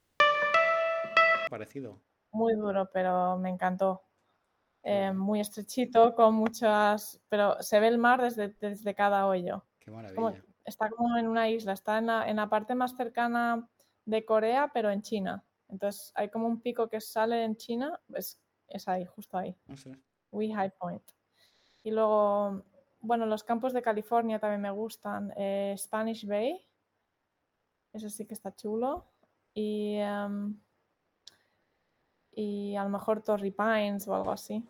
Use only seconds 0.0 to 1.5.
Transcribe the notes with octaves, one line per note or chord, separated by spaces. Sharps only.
D5
E5
E5